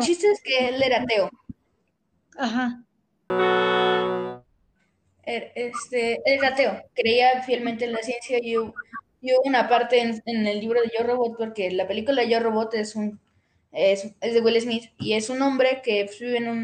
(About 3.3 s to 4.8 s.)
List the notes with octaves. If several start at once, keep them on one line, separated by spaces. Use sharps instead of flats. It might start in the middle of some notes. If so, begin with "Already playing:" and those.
Already playing: B2 F#3
F#4 A4